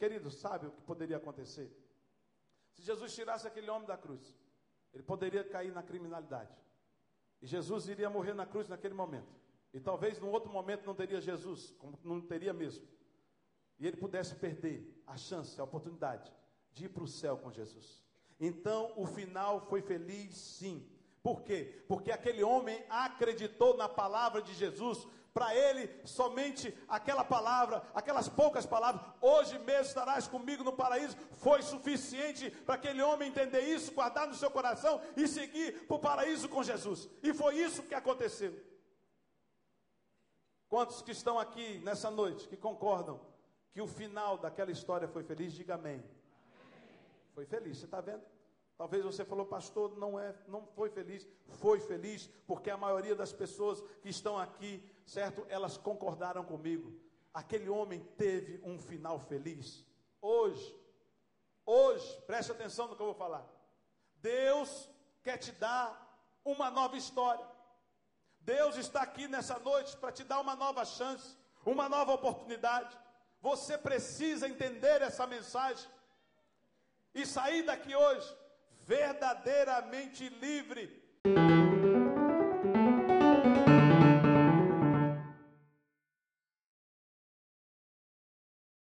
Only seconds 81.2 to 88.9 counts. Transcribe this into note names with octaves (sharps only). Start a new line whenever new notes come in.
G3
E3
E3
F#3
G3
G3
B3
C#4
D4
E4
G4
F#4
G3
A3
B3
F#4
F#4
D4
C#4
B3
C#4
D3
D3
E3
D3
D3
D3
E3
F#3
E3
D3
D3